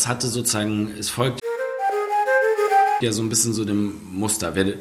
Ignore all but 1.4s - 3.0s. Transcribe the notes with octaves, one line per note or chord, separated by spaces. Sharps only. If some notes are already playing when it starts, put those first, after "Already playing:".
A#4
C5
G5
G#4
G#5
C5
A4
G#4
G5
G#5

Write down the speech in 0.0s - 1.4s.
es hatte sozusagen, es folgt